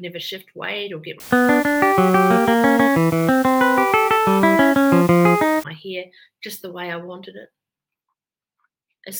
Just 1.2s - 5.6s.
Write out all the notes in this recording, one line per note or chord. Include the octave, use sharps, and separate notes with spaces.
B3
D4
D4
G4
F#3
G4
A#3
A#3
C#4
C#4
E3
E3
C4
C4
B4
G4
A4
A4
G3
E4
C#4
C#4
F3
F3
G#4
D#4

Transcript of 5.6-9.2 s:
my hair just the way I wanted it. As